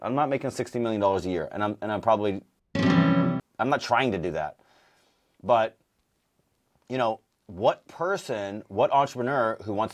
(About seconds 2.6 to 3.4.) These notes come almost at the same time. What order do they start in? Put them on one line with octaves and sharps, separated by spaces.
C#4 F3 C3 G3 E3